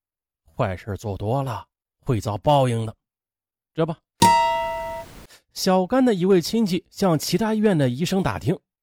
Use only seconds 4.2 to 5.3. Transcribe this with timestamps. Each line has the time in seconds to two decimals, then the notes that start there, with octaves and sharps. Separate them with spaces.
4.22 E5 A#5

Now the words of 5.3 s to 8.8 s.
小甘的一位亲戚向其他医院的医生打听，